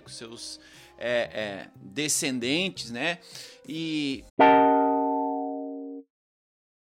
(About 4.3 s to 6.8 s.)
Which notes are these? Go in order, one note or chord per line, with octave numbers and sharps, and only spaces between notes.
C#4 G4 A#4 D#5 F#5 A5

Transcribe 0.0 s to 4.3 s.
com seus é, é, descendentes, né? E,